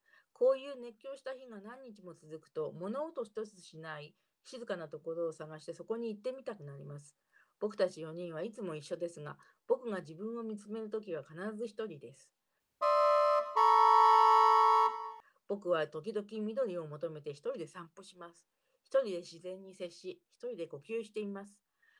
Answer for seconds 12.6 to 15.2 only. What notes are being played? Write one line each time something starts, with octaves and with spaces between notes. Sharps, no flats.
D5 E5 C6 D#6
A4 A#5 B5 C#6